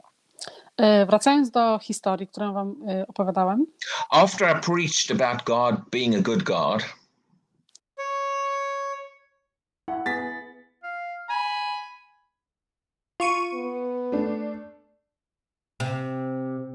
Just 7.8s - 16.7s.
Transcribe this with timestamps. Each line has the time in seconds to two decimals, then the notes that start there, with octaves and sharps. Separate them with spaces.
7.98 C#5
9.88 E4 F#5
10.06 B3 G#4 A6 B6
10.83 F5
11.30 G#5 B5
13.20 F4 C#6 D#7
13.54 B3
14.12 A3 D4
15.80 C3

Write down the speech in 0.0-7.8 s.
E, Wracając do historii, którą wam e, opowiadałem, after I preached about God being a good God,